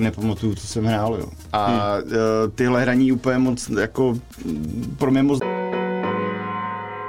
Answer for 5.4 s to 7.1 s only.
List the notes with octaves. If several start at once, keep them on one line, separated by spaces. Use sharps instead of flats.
F#3 B4
F#3 B4
G#2 B4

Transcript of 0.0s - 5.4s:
nepamatuju, co jsem hrál. Jo. A hmm. tyhle hraní úplně moc jako pro mě moc